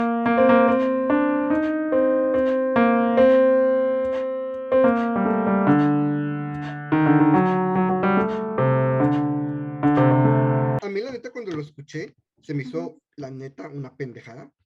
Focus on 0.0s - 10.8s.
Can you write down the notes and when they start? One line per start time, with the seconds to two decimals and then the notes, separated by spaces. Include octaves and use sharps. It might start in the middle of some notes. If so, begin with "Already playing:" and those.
Already playing: A#3
0.26 A#3
0.38 C4
0.49 A#3
0.68 C4
1.10 D4
1.50 D#4
1.92 C4
2.34 C4
2.76 A#3
3.17 C4
4.72 C4
4.84 A#3
5.16 G3
5.25 A3
5.47 G3
5.67 D3
6.92 D#3
7.06 D3
7.20 D#3
7.34 F#3
7.75 F#3
7.89 F#3
8.03 G3
8.17 A3
8.58 C3
9.00 D3
9.83 D3
9.97 C3
10.11 C3
10.25 A3